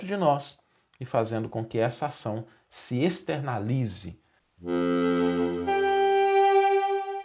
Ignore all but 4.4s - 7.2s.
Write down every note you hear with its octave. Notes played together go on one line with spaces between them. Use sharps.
F2
G4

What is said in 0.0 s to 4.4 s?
de nós e fazendo com que essa ação se externalize